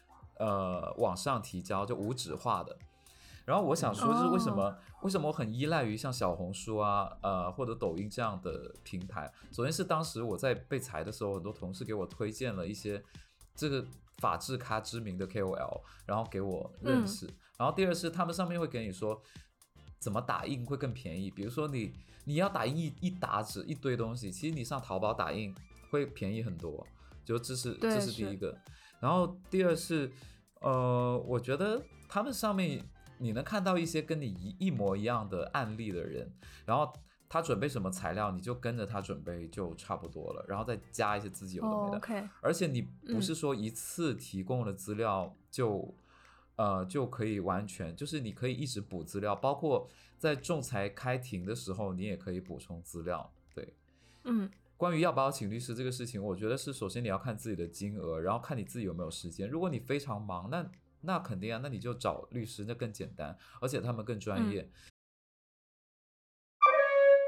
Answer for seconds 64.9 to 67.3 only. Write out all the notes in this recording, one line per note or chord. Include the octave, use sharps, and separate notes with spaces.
D6
C5
D#5
C#5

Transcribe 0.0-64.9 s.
呃网上提交，就无纸化的。然后我想说，就是为什么、为什么我很依赖于像小红书啊，呃或者抖音这样的平台？首先是当时我在被裁的时候，很多同事给我推荐了一些这个 法制咖知名的 KOL，然后给我认识。然后第二是他们上面会给你说怎么打印会更便宜，比如说你你要打印一一沓纸一堆东西，其实你上淘宝打印会便宜很多，就这是这是第一个。然后第二是，呃，我觉得他们上面你能看到一些跟你一一模一样的案例的人，然后他准备什么材料，你就跟着他准备就差不多了，然后再加一些自己有的。，OK，而且你不嗯是说一次提供的资料就、呃就可以完全，就是你可以一直补资料，包括在仲裁开庭的时候，你也可以补充资料。对，嗯关于要不要请律师这个事情，我觉得是首先你要看自己的金额，然后看你自己有没有时间。如果你非常忙，那那肯定啊，那你就找律师，那更简单，而且他们更专业。